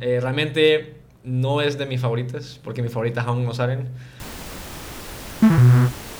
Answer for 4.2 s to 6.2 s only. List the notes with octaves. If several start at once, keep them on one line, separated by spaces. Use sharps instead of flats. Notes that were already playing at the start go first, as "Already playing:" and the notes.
A3
E3
B2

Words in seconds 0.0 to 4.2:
Eh, realmente no es de mis favoritas, porque mis favoritas aún no salen.